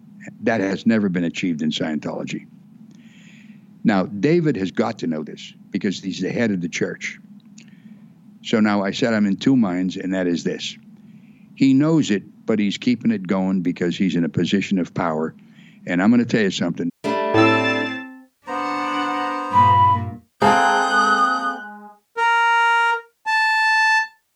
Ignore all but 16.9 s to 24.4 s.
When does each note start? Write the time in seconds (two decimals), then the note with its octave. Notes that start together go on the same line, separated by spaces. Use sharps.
17.04 G3 A3 D4
17.34 A2 C4 A5 E6
18.47 B3 D4 C5 F#5 A#5
19.52 G2 A#2 B5
20.42 G#3 A#3 C4 A4 D#6 F#6 G6
22.17 A#4
23.26 A5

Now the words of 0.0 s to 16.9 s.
that has never been achieved in Scientology. Now, David has got to know this because he's the head of the church. So now I said I'm in two minds, and that is this. He knows it, but he's keeping it going because he's in a position of power. And I'm going to tell you something.